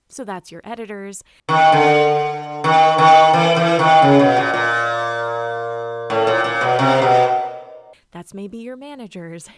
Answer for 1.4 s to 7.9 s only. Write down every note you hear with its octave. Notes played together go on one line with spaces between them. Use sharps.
D#3
D3
D#3
D#3
E3
E3
D#3
C#3
B2
A#2
A#2
A2
A#2
A#2
B2
C3
B2